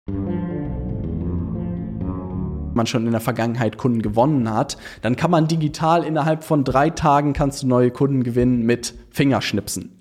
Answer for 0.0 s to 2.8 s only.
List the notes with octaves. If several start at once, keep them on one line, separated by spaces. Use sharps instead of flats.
G2
F3
D3
B1
G#1
E2
F2
A1
F3
A1
F#2
D1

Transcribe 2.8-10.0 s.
man schon in der Vergangenheit Kunden gewonnen hat, dann kann man digital innerhalb von drei Tagen kannst du neue Kunden gewinnen mit Fingerschnipsen,